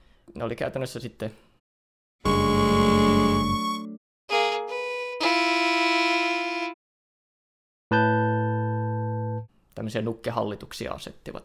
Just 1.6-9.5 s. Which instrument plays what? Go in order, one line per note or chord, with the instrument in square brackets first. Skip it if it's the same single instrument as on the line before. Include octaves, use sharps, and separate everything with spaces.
[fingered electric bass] F#1 G2 [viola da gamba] F#3 A3 D4 [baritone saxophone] G#3 [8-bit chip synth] C#6
[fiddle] A#3 G#4
B4
E4 F4
[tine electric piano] A2 B4 A5 G6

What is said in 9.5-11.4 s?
tämmöisiä nukkehallituksia asettivat